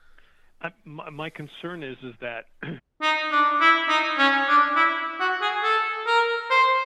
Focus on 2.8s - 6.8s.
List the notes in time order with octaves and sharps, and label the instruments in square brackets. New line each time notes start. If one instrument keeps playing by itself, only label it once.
[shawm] D#4
D4
E4
D#4
C#4
D4
E4
F#4
G#4
A4
A#4
C5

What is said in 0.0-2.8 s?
I, my, my concern is is that